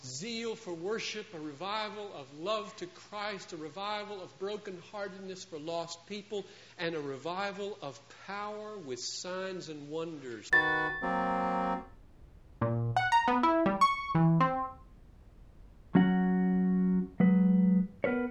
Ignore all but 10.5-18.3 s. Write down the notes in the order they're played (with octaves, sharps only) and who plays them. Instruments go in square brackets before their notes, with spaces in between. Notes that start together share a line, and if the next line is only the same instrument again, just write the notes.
[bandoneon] D#3 F#4 B4 [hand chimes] A6
[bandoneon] F#3 A#3 C4
[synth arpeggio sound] A#2
F#5
A#5
B3
E4
G3
C#6
E3
C4
[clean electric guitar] F#3 C#4 F#4 F#5
F#3 G#3 B4
B3 A#4 B4 C#5